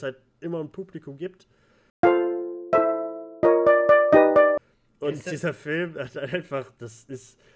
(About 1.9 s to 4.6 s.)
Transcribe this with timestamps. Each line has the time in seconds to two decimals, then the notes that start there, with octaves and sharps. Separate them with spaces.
2.03 F4 A4 C5 F5
2.73 E4 A4 C5 E5
3.43 F4 A#4 C#5 D#5
3.67 D5
3.89 D5
4.13 D#4 G4 B4 D#5
4.36 D5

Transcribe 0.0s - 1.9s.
halt immer ein Publikum gibt.